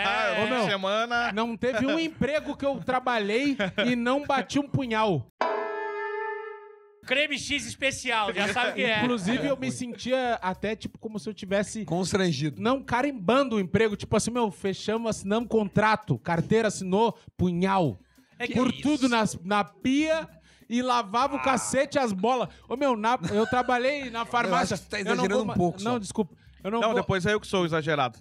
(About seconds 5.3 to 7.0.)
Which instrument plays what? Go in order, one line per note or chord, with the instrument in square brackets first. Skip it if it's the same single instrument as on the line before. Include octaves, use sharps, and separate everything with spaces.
[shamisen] E4 [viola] G#4 [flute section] A4